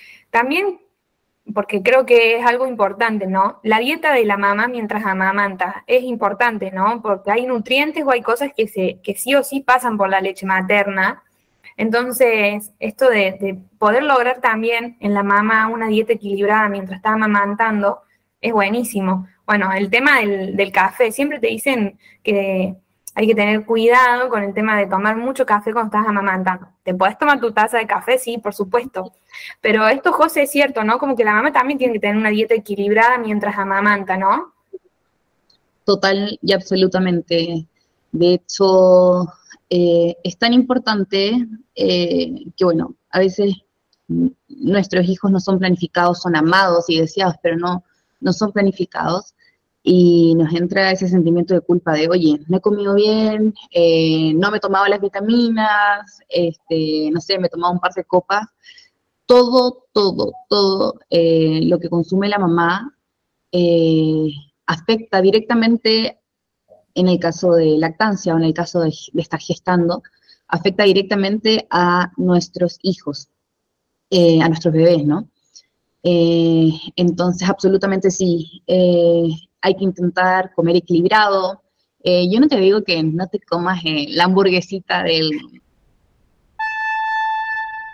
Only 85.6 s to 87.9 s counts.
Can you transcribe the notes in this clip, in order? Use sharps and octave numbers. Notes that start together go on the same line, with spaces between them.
A5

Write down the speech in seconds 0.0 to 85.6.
También, porque creo que es algo importante, ¿no? La dieta de la mamá mientras amamanta es importante, ¿no? Porque hay nutrientes o hay cosas que, se, que sí o sí pasan por la leche materna. Entonces, esto de, de poder lograr también en la mamá una dieta equilibrada mientras está amamantando, es buenísimo. Bueno, el tema del, café, siempre te dicen que hay que tener cuidado con el tema de tomar mucho café cuando estás amamantando. ¿Te puedes tomar tu taza de café? Sí, por supuesto. Pero esto, José, es cierto, ¿no? Como que la mamá también tiene que tener una dieta equilibrada mientras amamanta, ¿no? Total y absolutamente. De hecho, eh, es tan importante eh, que, bueno, a veces nuestros hijos no son planificados, son amados y deseados, pero no, no son planificados y nos entra ese sentimiento de culpa de, oye, no he comido bien, eh, no me he tomado las vitaminas, este, no sé, me he tomado un par de copas. Todo, todo, todo eh, lo que consume la mamá eh, afecta directamente, en el caso de lactancia o en el caso de, de estar gestando, afecta directamente a nuestros hijos, a nuestros bebés, ¿no? Eh, entonces, absolutamente sí, eh, hay que intentar comer equilibrado, Eh, yo no te digo que no te comas eh, la hamburguesita del,